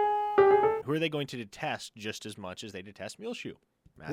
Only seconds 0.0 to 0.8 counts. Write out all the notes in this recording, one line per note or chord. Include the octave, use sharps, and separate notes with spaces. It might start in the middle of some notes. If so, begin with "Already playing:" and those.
Already playing: G#4
G4
G#4
A4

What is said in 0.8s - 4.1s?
Who are they going to detest just as much as they detest Muleshoe? Matthew